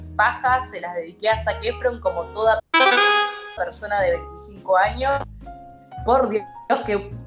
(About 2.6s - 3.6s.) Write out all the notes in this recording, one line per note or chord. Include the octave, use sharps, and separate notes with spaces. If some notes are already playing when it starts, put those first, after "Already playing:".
E4
C4
G4
B3
G#4